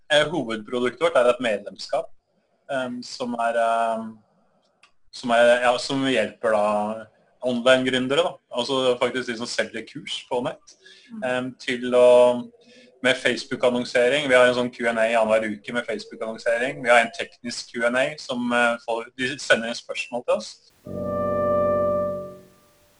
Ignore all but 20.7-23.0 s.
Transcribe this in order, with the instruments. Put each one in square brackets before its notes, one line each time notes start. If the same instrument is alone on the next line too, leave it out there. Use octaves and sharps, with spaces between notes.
[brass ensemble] F#1 B2 D5